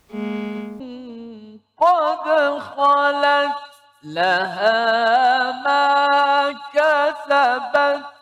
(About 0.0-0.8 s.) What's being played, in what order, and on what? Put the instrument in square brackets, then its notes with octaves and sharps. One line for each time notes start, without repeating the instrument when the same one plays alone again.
[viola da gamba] G#3 A#3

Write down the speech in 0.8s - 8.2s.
قد خلت لها ما كسبت